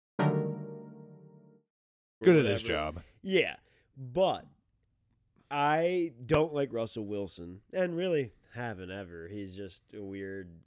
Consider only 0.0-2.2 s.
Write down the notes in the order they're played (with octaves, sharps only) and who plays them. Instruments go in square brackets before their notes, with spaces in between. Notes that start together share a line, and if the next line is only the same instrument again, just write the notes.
[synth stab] D3 D#3 F#3 G3 A3 A#4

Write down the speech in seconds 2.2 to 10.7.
or Good at his job. Yeah, but I don't like Russell Wilson, and really haven't ever. He's just a weird